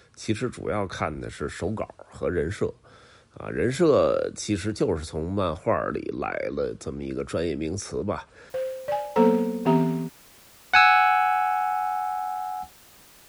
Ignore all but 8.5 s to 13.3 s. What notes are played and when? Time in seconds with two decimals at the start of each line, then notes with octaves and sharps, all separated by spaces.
8.54 C5
8.88 D5 G#5
9.16 F#3 A#3 B3 A4 C5 A#5
9.65 E3 B3 C4 G4 E5 A#5
10.74 F#5 G#5 E6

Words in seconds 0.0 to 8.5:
其实主要看的是手稿和人设，啊，人设其实就是从漫画里来了这么一个专业名词吧，